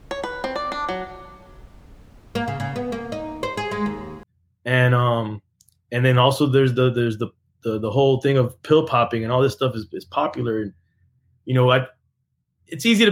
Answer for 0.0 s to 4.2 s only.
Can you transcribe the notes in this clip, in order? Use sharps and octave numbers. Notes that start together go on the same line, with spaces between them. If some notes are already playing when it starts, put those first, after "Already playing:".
C#5
B4
C4
D5
D4
F#3
A#3
C#3
C#3
B3
A#3
D#4
C5
G#4
G#3
D#2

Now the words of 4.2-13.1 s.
And um and then also there's the there's the the, the whole thing of pill popping and all this stuff is, is popular and you know I it's easy to